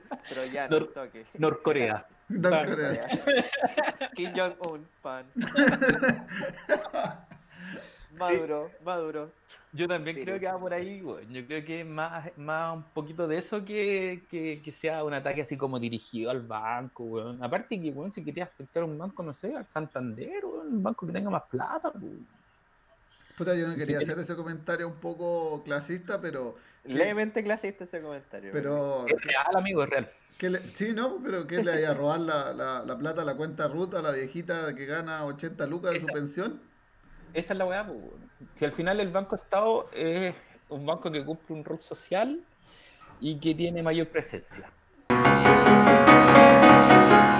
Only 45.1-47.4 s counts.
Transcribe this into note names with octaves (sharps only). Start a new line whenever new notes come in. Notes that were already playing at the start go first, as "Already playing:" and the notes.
Already playing: C#2 B2 A#3
C#2
C#2 G#3 B3
C#2 G#3 B3
G#3 A#3 C#4
C#2 B3 D#4
C#2
A#3 C#4
C#2
B3 D#4
C#2
C#2 D#4 F#4
G#3 F4 G#4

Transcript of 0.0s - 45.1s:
troyano, Nor- toque. Norcorea. Norcorea. Kim Jong-un, pan. Maduro, Maduro. Yo también Virus. creo que va por ahí, weón. Yo creo que es más, más un poquito de eso que, que, que sea un ataque así como dirigido al banco, weón. Aparte que, weón, si querías afectar a un banco, no sé, al Santander, weón, un banco que tenga más plata, weón. Puta, yo no quería hacer ese comentario un poco clasista, pero. Levemente clasista ese comentario. Pero. Es real, amigo, es real. Que le- sí, no, pero que le vaya a robar la, la, la plata a la cuenta ruta a la viejita que gana 80 lucas de su pensión. Esa es la weá, pues. Si al final el Banco Estado es un banco que cumple un rol social y que tiene mayor presencia.